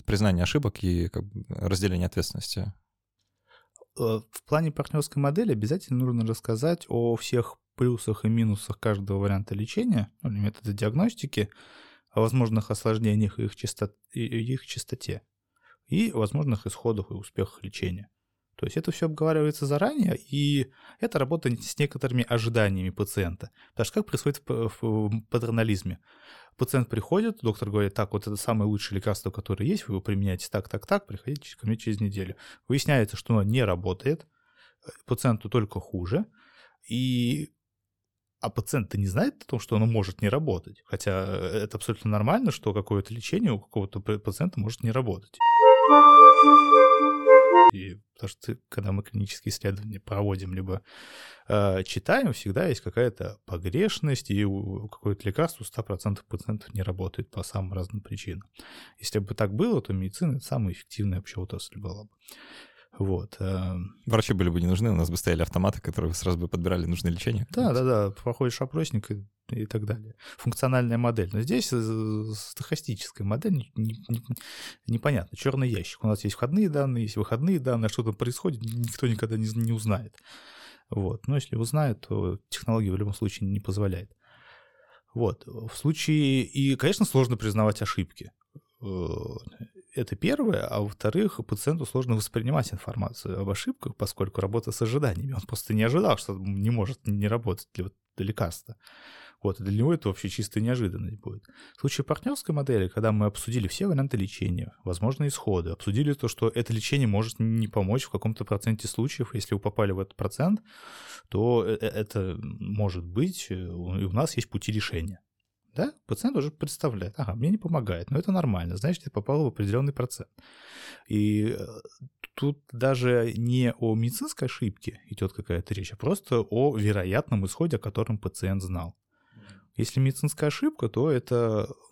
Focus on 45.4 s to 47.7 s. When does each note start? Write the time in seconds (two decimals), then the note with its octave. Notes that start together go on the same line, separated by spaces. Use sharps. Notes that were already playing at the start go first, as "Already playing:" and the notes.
Already playing: A#5
45.61 A4 C5
45.81 C6
45.88 D4 D6
46.16 A4 C5
46.42 D4
46.71 A4 C5
46.97 D4
47.24 A4 C5
47.51 F4 A#5